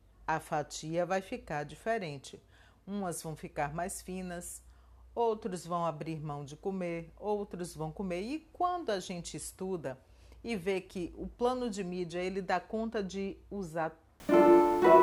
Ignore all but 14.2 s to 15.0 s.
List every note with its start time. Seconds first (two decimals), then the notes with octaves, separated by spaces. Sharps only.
14.29 D4 F4 A4
14.82 F#4 B4 E5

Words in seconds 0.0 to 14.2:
a fatia vai ficar diferente. Umas vão ficar mais finas, outros vão abrir mão de comer, outros vão comer. E quando a gente estuda e vê que o plano de mídia ele dá conta de usar